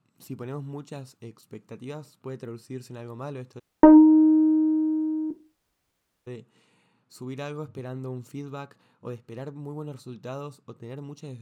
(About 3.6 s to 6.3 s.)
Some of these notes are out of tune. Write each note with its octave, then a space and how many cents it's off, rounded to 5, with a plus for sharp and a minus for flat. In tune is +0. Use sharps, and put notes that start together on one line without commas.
D#4 +5